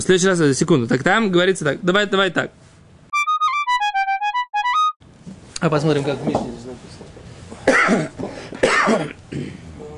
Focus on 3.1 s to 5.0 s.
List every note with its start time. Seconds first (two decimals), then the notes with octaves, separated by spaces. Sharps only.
3.13 D6
3.27 D#6
3.40 D#6
3.48 C6
3.53 D6
3.66 B5
3.80 G#5
3.94 G5
4.06 G5
4.20 G#5
4.34 B5
4.54 G#5
4.63 B5
4.74 D#6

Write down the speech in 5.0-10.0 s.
А посмотрим, как в Мишне здесь написано.